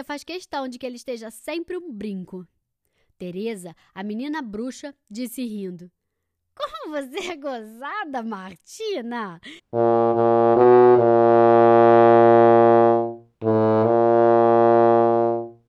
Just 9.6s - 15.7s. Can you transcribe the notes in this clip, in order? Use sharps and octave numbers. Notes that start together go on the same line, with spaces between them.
A#2
A#2
B2
A#2
A2
A#2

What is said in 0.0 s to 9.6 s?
faz questão de que ele esteja sempre um brinco. Teresa, a menina bruxa, disse rindo: como você é gozada, Martina!